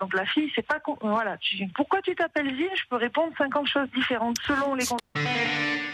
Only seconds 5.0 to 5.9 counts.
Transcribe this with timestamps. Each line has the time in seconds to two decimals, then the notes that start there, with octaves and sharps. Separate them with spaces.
5.16 D3
5.25 B3
5.35 A#3
5.44 D3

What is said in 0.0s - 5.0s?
Donc la fille, c'est pas con- voilà. Tu, pourquoi tu t'appelles Zine? Je peux répondre 50 choses différentes selon les Stop.